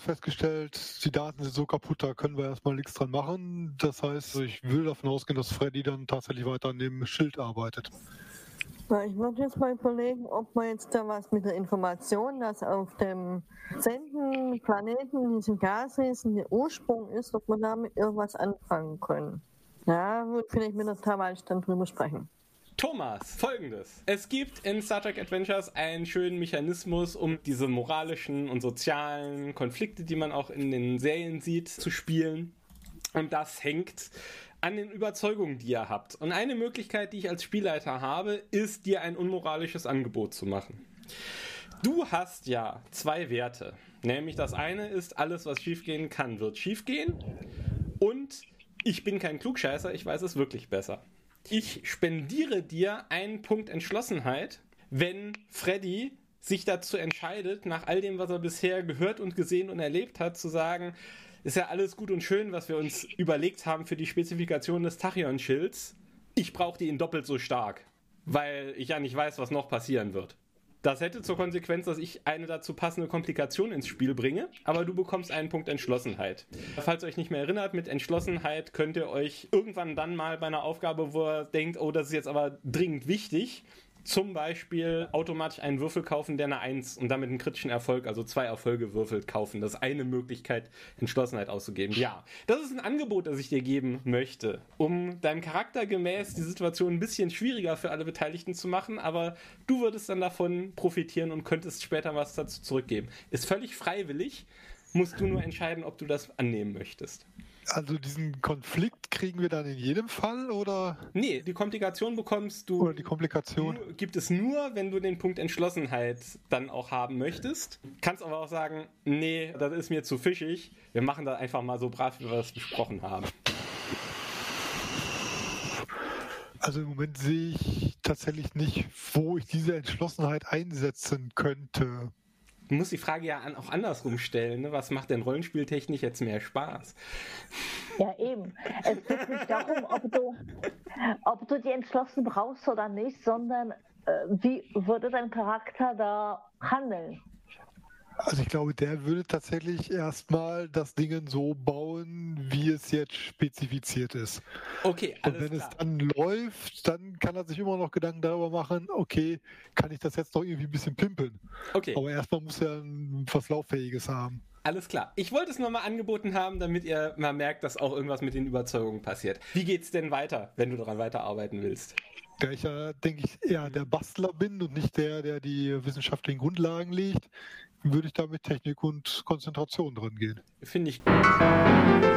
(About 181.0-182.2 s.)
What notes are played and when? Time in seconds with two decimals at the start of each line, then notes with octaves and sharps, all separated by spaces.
181.06 A#1 F#2 D#3 E3 G3
181.23 C#6 D#6 E6 F#6 B6 C#7
181.40 G1 E3 E5
181.65 G2 C#3 F#3 A#3 C4 C#4
181.84 F3 A#3 G4
182.03 A4 C5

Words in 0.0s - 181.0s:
festgestellt, die Daten sind so kaputt, da können wir erstmal nichts dran machen. Das heißt, ich will davon ausgehen, dass Freddy dann tatsächlich weiter an dem Schild arbeitet. Na, ich würde jetzt mal überlegen, ob man jetzt da was mit der Information, dass auf dem Senden Planeten diesem Gasriesen der Ursprung ist, ob man damit irgendwas anfangen können. Ja, würde vielleicht mit der Tawalsch dann drüber sprechen. Thomas, folgendes. Es gibt in Star Trek Adventures einen schönen Mechanismus, um diese moralischen und sozialen Konflikte, die man auch in den Serien sieht, zu spielen. Und das hängt an den Überzeugungen, die ihr habt. Und eine Möglichkeit, die ich als Spielleiter habe, ist dir ein unmoralisches Angebot zu machen. Du hast ja zwei Werte. Nämlich das eine ist, alles, was schiefgehen kann, wird schiefgehen. Und ich bin kein Klugscheißer, ich weiß es wirklich besser ich spendiere dir einen Punkt Entschlossenheit, wenn Freddy sich dazu entscheidet, nach all dem, was er bisher gehört und gesehen und erlebt hat, zu sagen, ist ja alles gut und schön, was wir uns überlegt haben für die Spezifikation des Tachyon-Schilds. Ich brauche die in doppelt so stark, weil ich ja nicht weiß, was noch passieren wird. Das hätte zur Konsequenz, dass ich eine dazu passende Komplikation ins Spiel bringe, aber du bekommst einen Punkt Entschlossenheit. Falls ihr euch nicht mehr erinnert, mit Entschlossenheit könnt ihr euch irgendwann dann mal bei einer Aufgabe, wo ihr denkt, oh, das ist jetzt aber dringend wichtig, zum Beispiel automatisch einen Würfel kaufen, der eine 1 und damit einen kritischen Erfolg, also zwei Erfolge würfelt, kaufen. Das ist eine Möglichkeit, Entschlossenheit auszugeben. Ja, das ist ein Angebot, das ich dir geben möchte, um deinem Charakter gemäß die Situation ein bisschen schwieriger für alle Beteiligten zu machen, aber du würdest dann davon profitieren und könntest später was dazu zurückgeben. Ist völlig freiwillig, musst du nur entscheiden, ob du das annehmen möchtest. Also diesen Konflikt kriegen wir dann in jedem Fall oder? Nee, die Komplikation bekommst du. Oder die Komplikation. Gibt es nur, wenn du den Punkt Entschlossenheit dann auch haben möchtest. Kannst aber auch sagen, nee, das ist mir zu fischig. Wir machen das einfach mal so brav, wie wir das besprochen haben. Also im Moment sehe ich tatsächlich nicht, wo ich diese Entschlossenheit einsetzen könnte. Du musst die Frage ja auch andersrum stellen. Ne? Was macht denn Rollenspieltechnik jetzt mehr Spaß? Ja, eben. Es geht nicht darum, ob du, ob du die entschlossen brauchst oder nicht, sondern äh, wie würde dein Charakter da handeln? Also ich glaube, der würde tatsächlich erstmal das Ding so bauen, wie es jetzt spezifiziert ist. Okay, alles Und wenn klar. es dann läuft, dann kann er sich immer noch Gedanken darüber machen, okay, kann ich das jetzt noch irgendwie ein bisschen pimpeln? Okay. Aber erstmal muss er was Lauffähiges haben. Alles klar. Ich wollte es nur mal angeboten haben, damit ihr mal merkt, dass auch irgendwas mit den Überzeugungen passiert. Wie geht's denn weiter, wenn du daran weiterarbeiten willst? Da ich ja, denke ich, eher der Bastler bin und nicht der, der die wissenschaftlichen Grundlagen legt, würde ich da mit Technik und Konzentration dran gehen. Finde ich